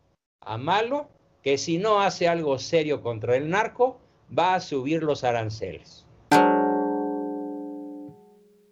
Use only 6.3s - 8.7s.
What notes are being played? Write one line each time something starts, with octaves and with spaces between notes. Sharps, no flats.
F#3 G#3 D4 A#4 C5 F#5 A5 G6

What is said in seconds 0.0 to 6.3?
a Malo que si no hace algo serio contra el narco, va a subir los aranceles.